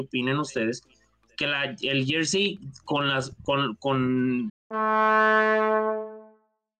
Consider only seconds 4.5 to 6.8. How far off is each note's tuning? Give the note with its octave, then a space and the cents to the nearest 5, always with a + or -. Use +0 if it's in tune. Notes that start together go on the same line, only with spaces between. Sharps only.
A3 -25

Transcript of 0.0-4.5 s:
opinen ustedes, que la, el jersey con, las, con, con